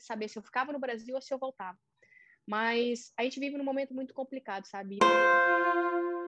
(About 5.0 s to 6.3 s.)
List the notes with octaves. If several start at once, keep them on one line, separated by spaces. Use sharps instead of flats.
F4 C5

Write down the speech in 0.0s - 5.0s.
de saber se eu ficava no Brasil ou se eu voltava. Mas a gente vive num momento muito complicado, sabe?